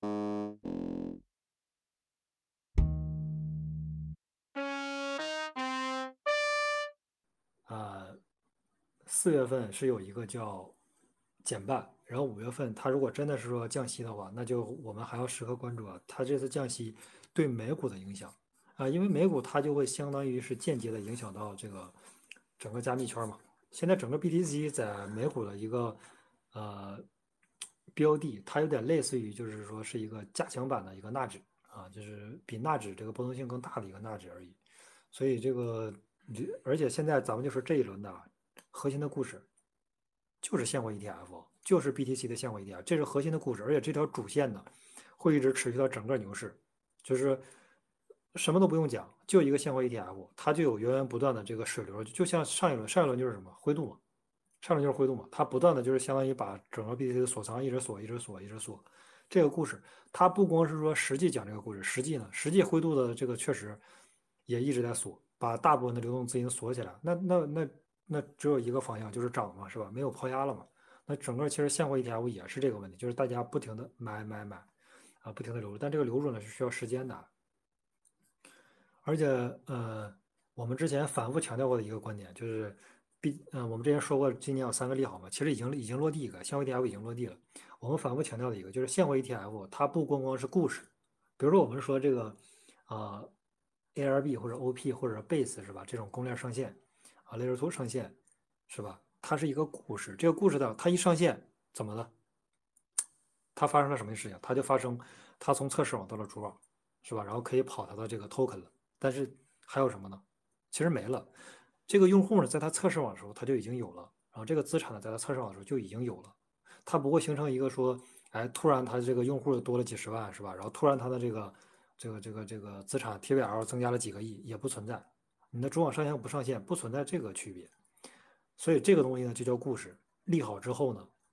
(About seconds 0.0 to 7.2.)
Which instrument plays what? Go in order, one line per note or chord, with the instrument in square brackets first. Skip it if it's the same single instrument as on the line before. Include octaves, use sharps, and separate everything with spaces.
[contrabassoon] G#2
F1
[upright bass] D2 D#3
[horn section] C#4
D#4
C4
D5